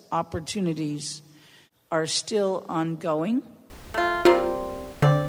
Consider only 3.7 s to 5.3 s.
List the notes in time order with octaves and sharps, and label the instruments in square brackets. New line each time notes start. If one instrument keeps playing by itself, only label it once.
[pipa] A3 F4
[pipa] G3 A#3 C4 [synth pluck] F4
[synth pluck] D3 [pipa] C4 D5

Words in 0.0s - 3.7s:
opportunities are still ongoing